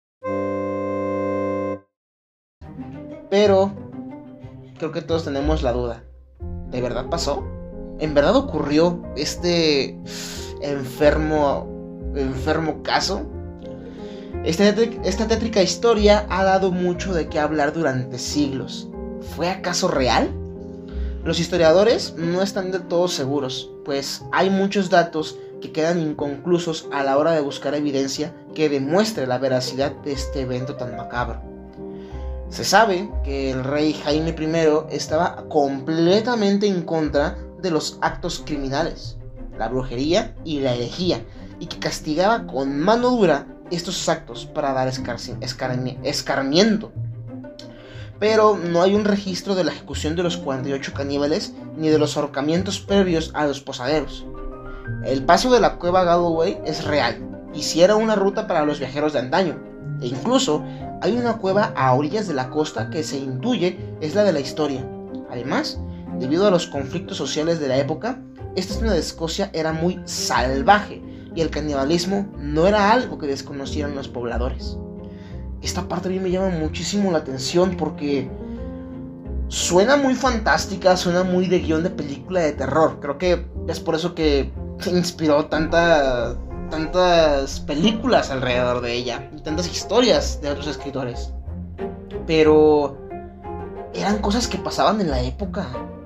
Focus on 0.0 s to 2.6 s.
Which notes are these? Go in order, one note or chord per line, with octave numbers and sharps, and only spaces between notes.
G2 C5